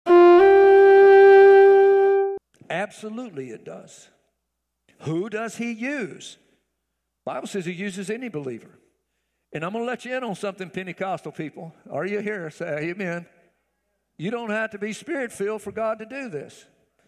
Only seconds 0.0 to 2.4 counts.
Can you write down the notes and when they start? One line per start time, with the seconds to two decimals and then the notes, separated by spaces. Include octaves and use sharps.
0.08 F4
0.39 G4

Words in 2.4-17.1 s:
Absolutely, it does. Who does he use? Bible says he uses any believer. And I'm going to let you in on something, Pentecostal people. Are you here? Say amen. You don't have to be spirit filled for God to do this.